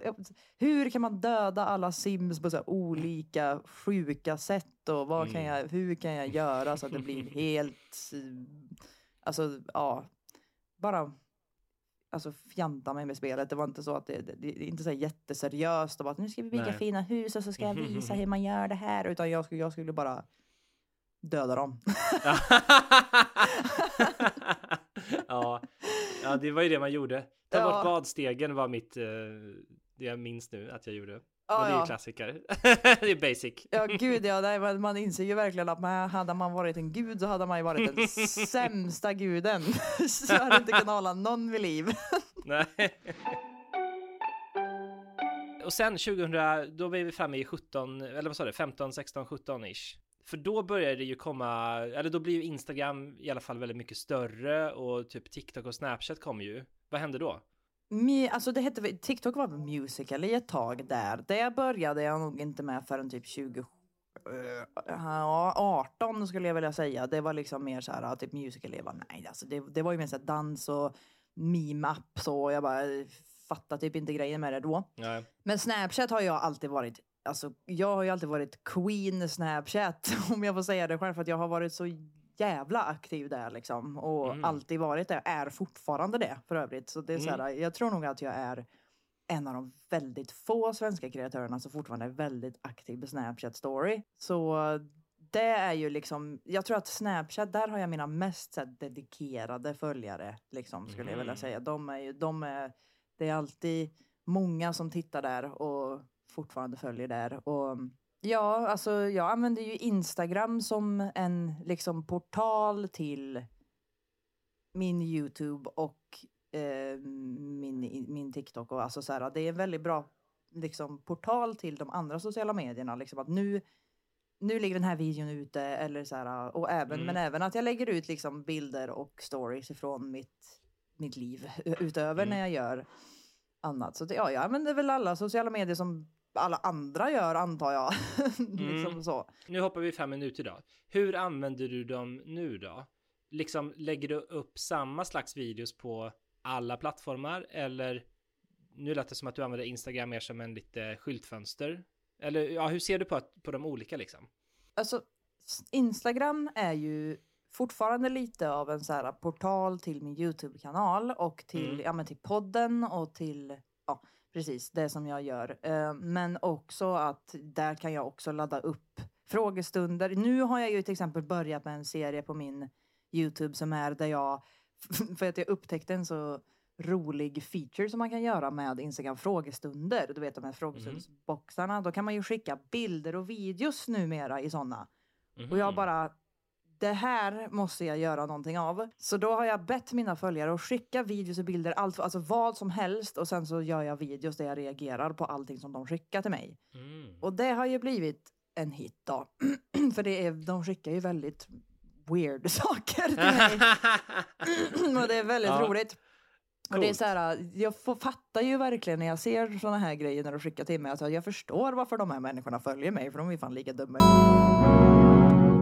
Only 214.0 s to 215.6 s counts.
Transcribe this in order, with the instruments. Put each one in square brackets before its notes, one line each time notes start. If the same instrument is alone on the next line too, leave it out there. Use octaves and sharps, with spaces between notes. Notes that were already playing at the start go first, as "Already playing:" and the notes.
Already playing: [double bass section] G#1 G#2 F#3 [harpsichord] E4
[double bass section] C#2 B2 F#3 A#3 C#4